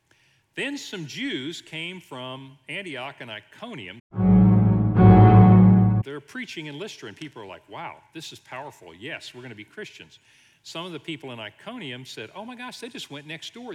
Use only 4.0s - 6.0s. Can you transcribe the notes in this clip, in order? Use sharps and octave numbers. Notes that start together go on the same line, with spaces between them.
G#2 F#3
A1
A1 G#2 F#3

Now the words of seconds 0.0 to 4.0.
Then some Jews came from Antioch and Iconium.